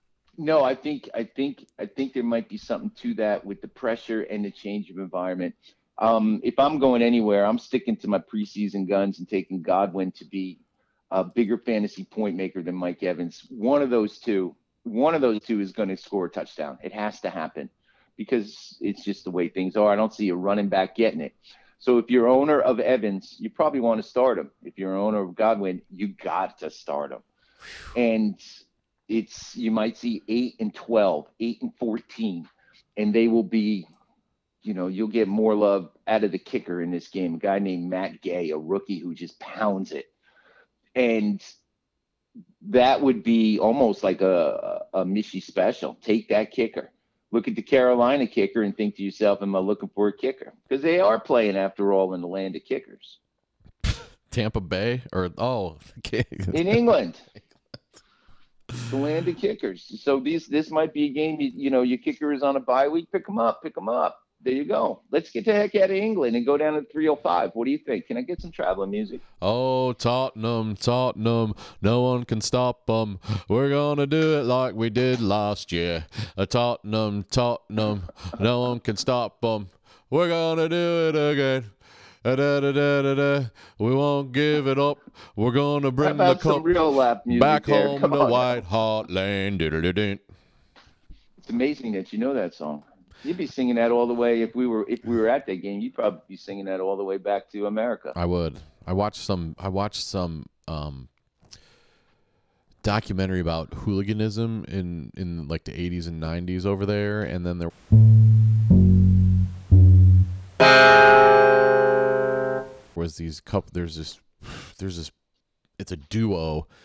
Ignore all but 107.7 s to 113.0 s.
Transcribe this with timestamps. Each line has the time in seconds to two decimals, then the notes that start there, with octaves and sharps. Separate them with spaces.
107.92 A2
108.70 F#1 F#3
109.72 F#2 D4
110.60 C3 G#3